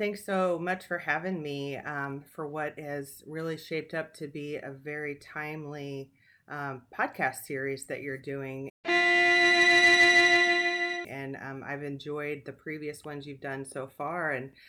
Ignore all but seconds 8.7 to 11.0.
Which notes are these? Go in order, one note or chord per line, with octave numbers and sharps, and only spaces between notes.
F4 B6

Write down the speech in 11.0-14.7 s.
And um, I've enjoyed the previous ones you've done so far. And